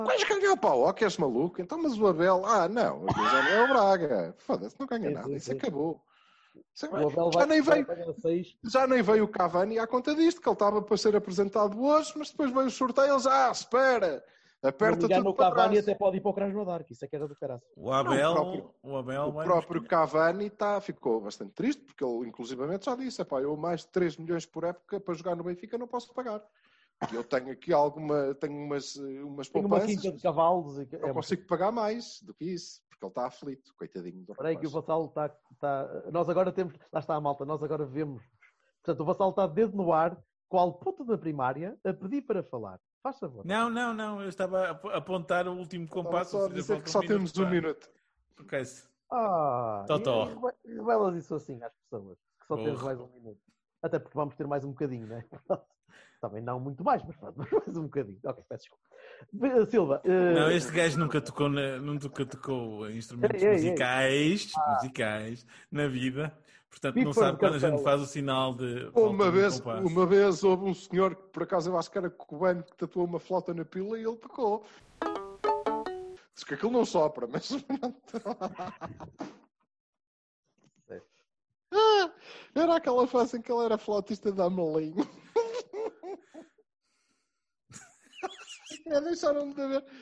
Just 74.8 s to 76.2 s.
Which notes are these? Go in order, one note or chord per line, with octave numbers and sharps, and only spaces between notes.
E4 G#4
G3
G#4 D5 A5
A3 D4 A4
F#4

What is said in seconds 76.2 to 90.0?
Diz que aquilo não sopra, mas. Ah, era aquela fase em que ele era flautista da Amelim. É, deixaram de haver,